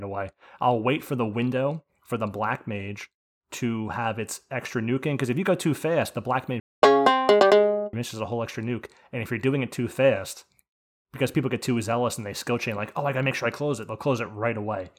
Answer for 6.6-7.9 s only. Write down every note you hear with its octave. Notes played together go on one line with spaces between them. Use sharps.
C#3 C#4
C4
G#3
G3
G#3